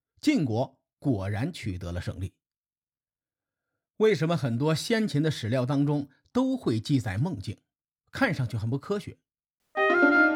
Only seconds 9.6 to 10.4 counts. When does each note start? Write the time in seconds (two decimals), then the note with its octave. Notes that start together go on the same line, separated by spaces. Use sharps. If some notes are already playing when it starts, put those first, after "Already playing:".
9.77 G4 D#5
9.90 F4
9.94 F5
10.02 D4
10.11 D#4 F5